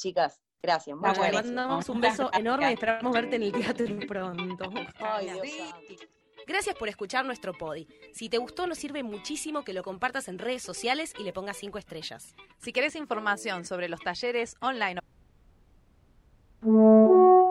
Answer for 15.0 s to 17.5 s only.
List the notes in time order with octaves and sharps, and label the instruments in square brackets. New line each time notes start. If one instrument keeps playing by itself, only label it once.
[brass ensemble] A3
F#4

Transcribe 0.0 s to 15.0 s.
chicas. Gracias. Muchas Te mandamos un beso enorme y esperamos verte en el teatro pronto. Ay. Dios santo. Gracias por escuchar nuestro podi. Si te gustó, nos sirve muchísimo que lo compartas en redes sociales y le pongas cinco estrellas. Si querés información sobre los talleres online